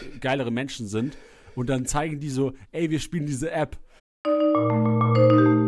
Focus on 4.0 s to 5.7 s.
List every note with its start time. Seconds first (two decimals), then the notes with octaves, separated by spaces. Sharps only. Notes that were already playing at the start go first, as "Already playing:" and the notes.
4.25 D#4 D5
4.40 D#4
4.55 A#2
4.70 A3
4.85 A#2
5.01 A#2
5.15 D#4 C5
5.30 D#4
5.38 G4
5.46 A3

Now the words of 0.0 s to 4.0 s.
geilere Menschen sind und dann zeigen die so, ey, wir spielen diese App